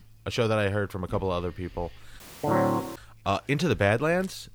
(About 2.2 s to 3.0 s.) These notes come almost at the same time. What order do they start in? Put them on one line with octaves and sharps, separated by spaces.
D3 A2 F#3 C4